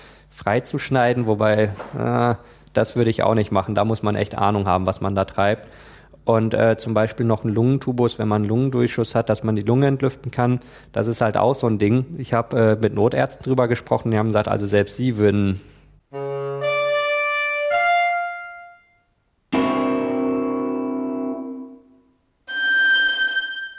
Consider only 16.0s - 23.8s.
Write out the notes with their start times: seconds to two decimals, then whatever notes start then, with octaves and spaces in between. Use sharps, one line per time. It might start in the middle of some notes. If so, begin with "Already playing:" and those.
16.13 C#3
16.61 D5
17.71 F5
19.53 C4 D4 E4 F#4 A#4 C5
22.54 G6